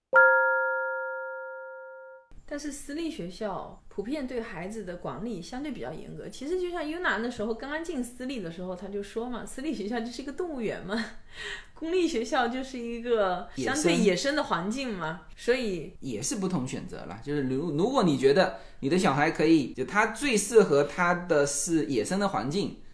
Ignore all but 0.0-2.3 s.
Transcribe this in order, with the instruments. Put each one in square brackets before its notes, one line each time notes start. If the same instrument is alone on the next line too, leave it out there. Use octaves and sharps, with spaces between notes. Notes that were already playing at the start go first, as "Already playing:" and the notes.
[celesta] C5 A#5 F6 G#6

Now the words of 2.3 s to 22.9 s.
但是私立学校普遍对孩子的管理相对比较严格。其实就像 Yuna 那时候刚刚进私立的时候，他就说嘛，私立学校就是一个动物园嘛，公立学校就是一个相对野生野生的环境嘛。所以也是不同选择了。就是如如果你觉得你的小孩可以，就他最适合他的是野生的环境，